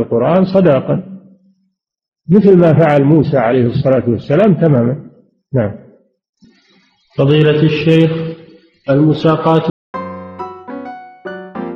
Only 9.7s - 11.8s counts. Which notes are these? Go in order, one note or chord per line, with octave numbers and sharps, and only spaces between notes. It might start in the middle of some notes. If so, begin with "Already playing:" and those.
F#2 C5 C6
F#4 B5 E6
B3 C#4
F#5
F#3 D5 F#6
F3 G3 A#3 C4 F4 G4